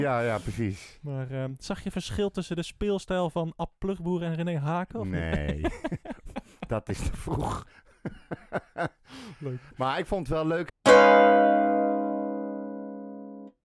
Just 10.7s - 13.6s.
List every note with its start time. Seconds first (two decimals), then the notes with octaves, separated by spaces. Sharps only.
10.86 G#3 C#4 D#4 B4 F5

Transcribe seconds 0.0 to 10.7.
Ja, ja, precies. Maar eh, zag je verschil tussen de speelstijl van Ab Plugboer en René Haken? Nee, dat is te vroeg. Leuk. Maar ik vond het wel leuk.